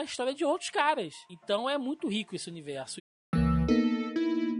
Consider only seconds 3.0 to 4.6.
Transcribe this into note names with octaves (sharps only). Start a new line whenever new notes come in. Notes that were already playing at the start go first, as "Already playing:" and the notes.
C#2 E3 A#3 E6
A#3 B3 D#4 A4
E4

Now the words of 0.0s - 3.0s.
a história de outros caras. Então é muito rico esse universo.